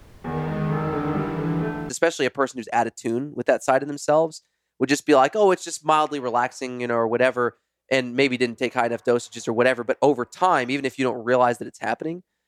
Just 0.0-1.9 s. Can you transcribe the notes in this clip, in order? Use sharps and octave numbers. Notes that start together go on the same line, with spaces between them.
E2 D#3
G#3
F1 D#3
D3
E3 G3
D3
A3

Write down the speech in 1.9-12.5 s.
especially a person who's out of tune with that side of themselves would just be like, oh, it's just mildly relaxing, you know, or whatever, and maybe didn't take high enough dosages or whatever. But over time, even if you don't realize that it's happening,